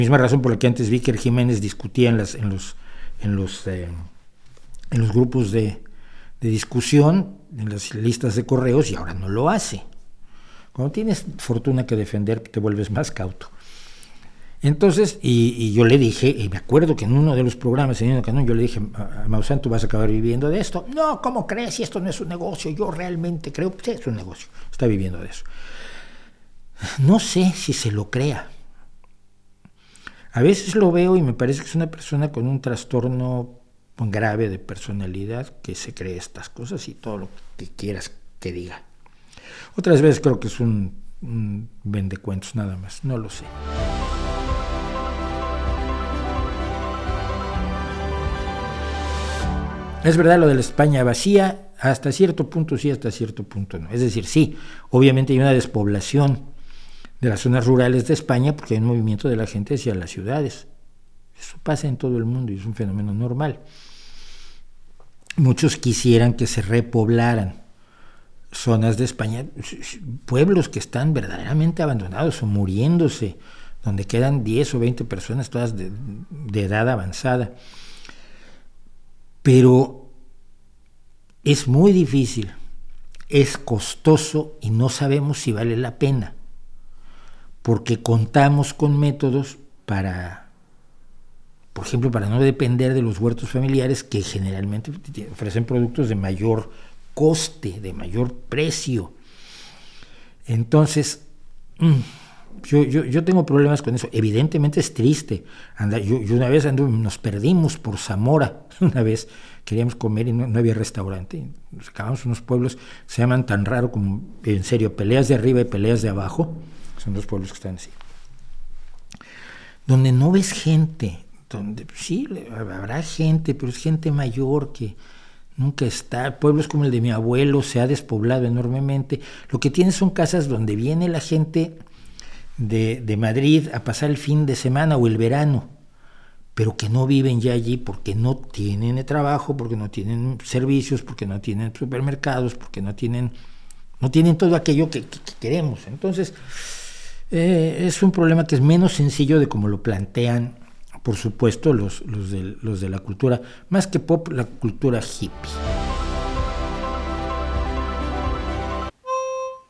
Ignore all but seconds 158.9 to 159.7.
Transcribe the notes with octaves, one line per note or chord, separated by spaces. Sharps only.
C5